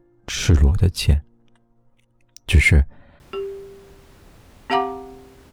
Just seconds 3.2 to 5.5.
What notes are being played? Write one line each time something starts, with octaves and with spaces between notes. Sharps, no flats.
G4
C4 G4 F5 F#5 A#5 D6